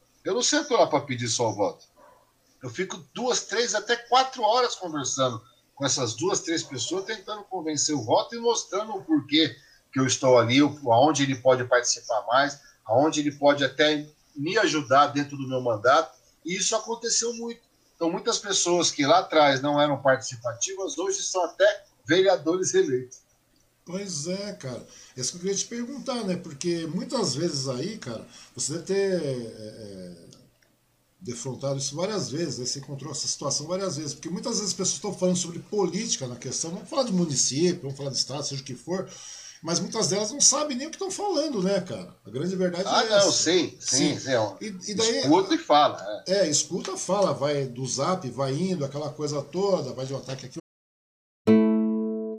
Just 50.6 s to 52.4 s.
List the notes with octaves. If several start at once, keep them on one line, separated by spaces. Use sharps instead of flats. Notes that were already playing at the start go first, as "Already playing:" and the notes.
A3 E4